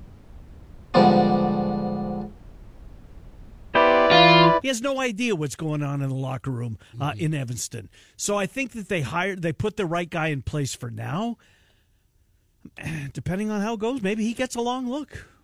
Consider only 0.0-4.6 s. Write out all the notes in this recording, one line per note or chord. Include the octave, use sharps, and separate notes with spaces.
G#2 D3 F3 G3 B3 D4
B3 E4 G4 B4 C5 D5
E3 F4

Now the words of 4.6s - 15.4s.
He has no idea what's going on in the locker room uh, in Evanston. So I think that they hired, they put the right guy in place for now. Depending on how it goes, maybe he gets a long look.